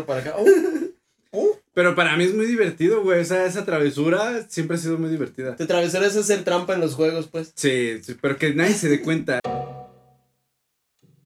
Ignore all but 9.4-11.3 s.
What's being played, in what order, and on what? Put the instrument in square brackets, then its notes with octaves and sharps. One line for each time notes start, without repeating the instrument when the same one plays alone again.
[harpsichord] C2 B2 A#3 B3 D5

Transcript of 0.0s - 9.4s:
para acá. Oh, Pero para mí es muy divertido, güey. O sea, esa travesura siempre ha sido muy divertida. te travesuras es hacer trampa en los juegos, pues. Sí, sí, pero que nadie se dé cuenta.